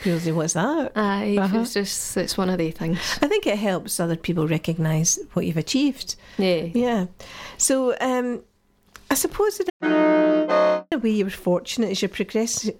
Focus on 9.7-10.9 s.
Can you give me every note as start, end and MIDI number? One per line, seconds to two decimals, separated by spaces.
9.83 10.42 53
9.83 10.42 54
9.83 10.42 57
9.83 10.42 63
10.48 10.75 54
10.48 10.75 57
10.48 10.75 61
10.48 10.75 63
10.48 10.75 72
10.48 10.75 75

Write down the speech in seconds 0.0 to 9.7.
say, what's that? Aye, Uh-huh. it's just it's one of the things. I think it helps other people recognise what you've achieved. Yeah. Yeah. So, um, I suppose in